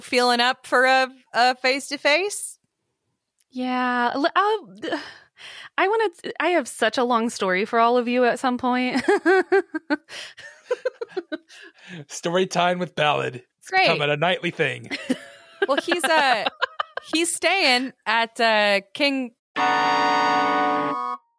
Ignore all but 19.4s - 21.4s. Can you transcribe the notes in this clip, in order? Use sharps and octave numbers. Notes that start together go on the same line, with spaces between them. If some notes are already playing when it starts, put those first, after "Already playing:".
B3 C#4 D4 A4 F#5 A#5 C#6